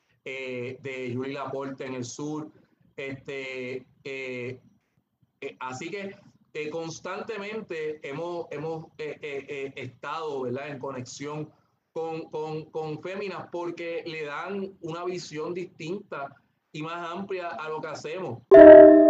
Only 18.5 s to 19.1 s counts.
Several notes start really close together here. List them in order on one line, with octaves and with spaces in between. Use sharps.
G4 E5 D#4 D#5